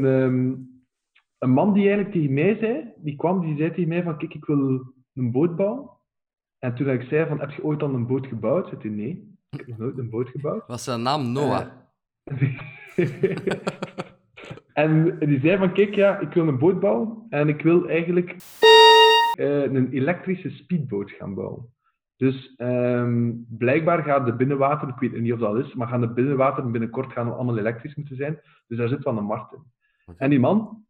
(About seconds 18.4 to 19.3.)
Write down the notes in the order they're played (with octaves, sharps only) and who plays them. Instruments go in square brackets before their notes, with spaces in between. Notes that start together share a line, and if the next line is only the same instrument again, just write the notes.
[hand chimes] A4 [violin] A#5